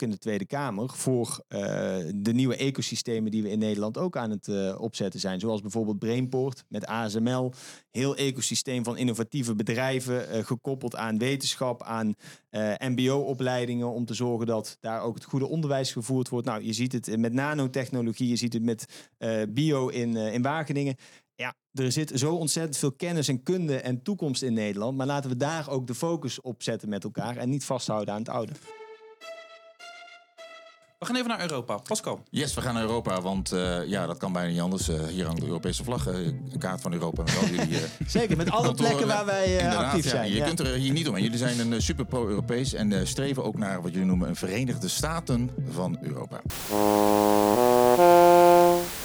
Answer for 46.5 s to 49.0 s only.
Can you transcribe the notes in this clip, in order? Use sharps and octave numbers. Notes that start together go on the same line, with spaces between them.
G#2
B2
F3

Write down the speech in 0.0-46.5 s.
in de Tweede Kamer voor de nieuwe ecosystemen die we in Nederland ook aan het opzetten zijn. Zoals bijvoorbeeld Brainport met ASML. Heel ecosysteem van innovatieve bedrijven gekoppeld aan wetenschap, aan MBO-opleidingen om te zorgen dat daar ook het goede onderwijs gevoerd wordt. Nou, je ziet het met nanotechnologie, je ziet het met bio in, in Wageningen ja, er zit zo ontzettend veel kennis en kunde en toekomst in Nederland. Maar laten we daar ook de focus op zetten met elkaar en niet vasthouden aan het oude. We gaan even naar Europa. Pascal. Yes, we gaan naar Europa, want uh, ja, dat kan bijna niet anders. Uh, hier hangt de Europese vlag, uh, een kaart van Europa met al jullie... Zeker, met alle plekken waar wij actief zijn. Ja, je ja. kunt er hier niet omheen. Jullie zijn een super pro-Europees en streven ook naar wat jullie noemen een Verenigde Staten van Europa.